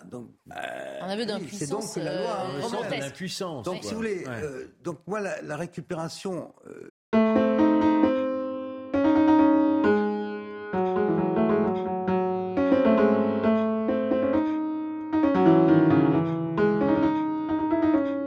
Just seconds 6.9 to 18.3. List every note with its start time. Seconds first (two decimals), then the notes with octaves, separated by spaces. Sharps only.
7.13 A3
7.36 C4
7.58 D#4
7.81 D#4
8.03 C4
8.94 C#4
9.04 D#4
9.15 D#4
9.28 D#4
9.39 C#4
9.84 G#3
10.73 F#3
10.96 G#3
11.08 E3
11.18 F#3
11.36 A3
11.49 G#3
11.64 F#3
11.85 F#3
12.08 F#3
12.57 C#4
12.72 C4
12.85 A3
12.98 G#3
13.44 A3
13.88 C4
14.11 C4
14.22 C#4
14.33 D#4
15.13 D#4
15.23 C#4
15.34 F#3
15.46 E3
15.68 D#3
15.90 C#3
16.13 E3
16.57 G#3
16.81 C#4
16.88 D#4
16.95 C#4
17.03 D#4
17.49 D#4
17.59 D#4
17.71 E4
17.82 D#4
17.94 C#4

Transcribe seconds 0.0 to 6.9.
donc. Euh, on avait C'est donc que la loi euh, l'impuissance. Donc, si vous voulez, euh, donc moi, la, récupération,